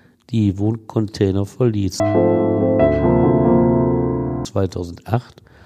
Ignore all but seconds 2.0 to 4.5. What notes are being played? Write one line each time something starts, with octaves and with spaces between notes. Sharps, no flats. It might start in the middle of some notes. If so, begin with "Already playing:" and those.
Already playing: G#2 E5
F3 A3 C4
G#2
F3 A3 C4
D2 E5
C3 F3 A#3
D2
C3 F3 A#3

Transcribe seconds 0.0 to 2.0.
die Wohncontainer verließ.